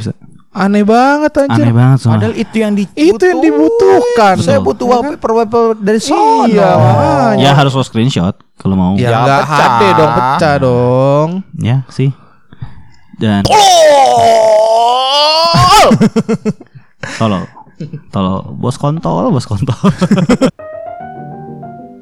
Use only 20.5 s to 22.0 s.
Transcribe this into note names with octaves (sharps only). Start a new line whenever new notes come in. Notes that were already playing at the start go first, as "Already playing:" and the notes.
D#5
E5
F5
D#2 F#5
D3 F#3 A#3 F#5
D#2 G5
D3 F#3 A#3
A#2 F5
G3 B3